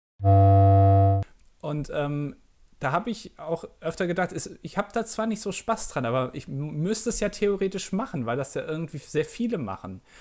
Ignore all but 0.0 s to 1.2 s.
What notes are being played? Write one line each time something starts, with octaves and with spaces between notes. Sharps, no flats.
G2